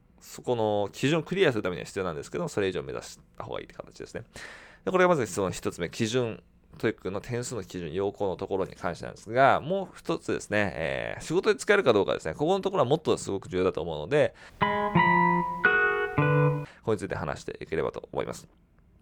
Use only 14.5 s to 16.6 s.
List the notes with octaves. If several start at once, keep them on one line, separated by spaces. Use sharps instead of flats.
G#3 B5
F3 A#5 B5
F#4 G#4 A#4 F#6
D3 B4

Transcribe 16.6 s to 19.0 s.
ここについて話していければと思います。